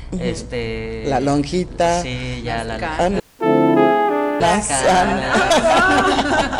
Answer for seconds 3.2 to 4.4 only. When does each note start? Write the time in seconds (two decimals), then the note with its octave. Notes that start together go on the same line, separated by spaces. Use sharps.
3.42 D3 F3 A3 C4 E4 A4
3.76 G#4
4.10 D4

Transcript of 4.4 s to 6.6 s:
las canas.